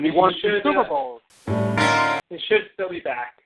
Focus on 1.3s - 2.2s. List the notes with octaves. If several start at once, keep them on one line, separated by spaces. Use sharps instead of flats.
A2 G3 C#4 D4 B4
D3 A#3 C#4 D#4 F4 A#4 D5 A6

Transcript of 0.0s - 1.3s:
and he won two should, Super uh, Bowls.